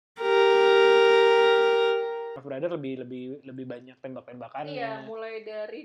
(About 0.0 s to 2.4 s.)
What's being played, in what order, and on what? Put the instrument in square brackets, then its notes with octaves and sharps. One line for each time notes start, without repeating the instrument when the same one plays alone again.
[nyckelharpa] G4 A#4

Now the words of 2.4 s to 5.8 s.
of Brothers lebih lebih lebih banyak tembak-tembakannya. Iya, mulai dari